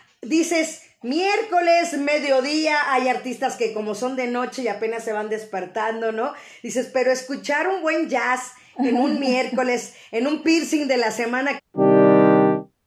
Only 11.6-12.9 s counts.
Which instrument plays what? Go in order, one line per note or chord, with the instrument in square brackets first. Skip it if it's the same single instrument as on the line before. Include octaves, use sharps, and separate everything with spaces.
[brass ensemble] C3 D#3 G3 D4 G4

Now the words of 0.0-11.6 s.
dices, miércoles, mediodía, hay artistas que como son de noche y apenas se van despertando, ¿no? Dices, pero escuchar un buen jazz en un miércoles, en un piercing de la semana,